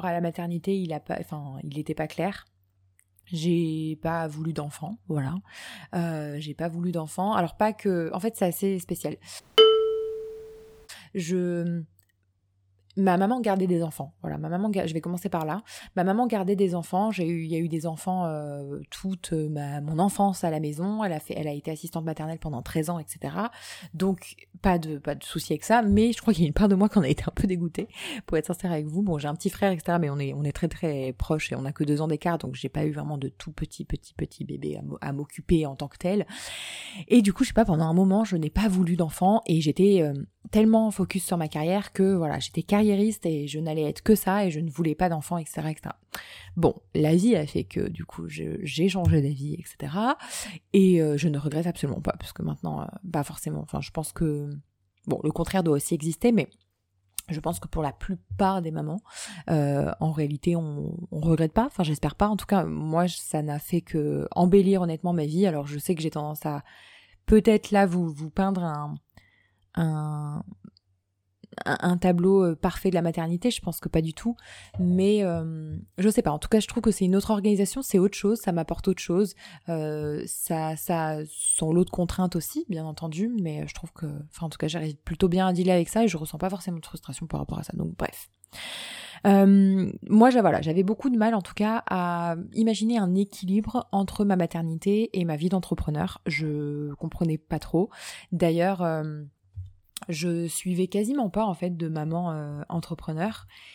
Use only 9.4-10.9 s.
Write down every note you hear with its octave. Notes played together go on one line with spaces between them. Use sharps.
A4